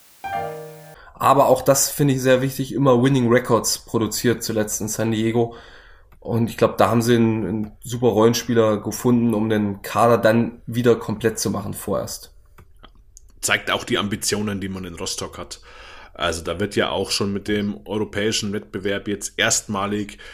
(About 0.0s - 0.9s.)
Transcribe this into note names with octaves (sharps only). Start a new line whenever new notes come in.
G5
D#3 D5 F5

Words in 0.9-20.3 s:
Aber auch das finde ich sehr wichtig, immer Winning Records produziert zuletzt in San Diego. Und ich glaube, da haben sie einen, einen, super Rollenspieler gefunden, um den Kader dann wieder komplett zu machen vorerst. Zeigt auch die Ambitionen, die man in Rostock hat. Also da wird ja auch schon mit dem europäischen Wettbewerb jetzt erstmalig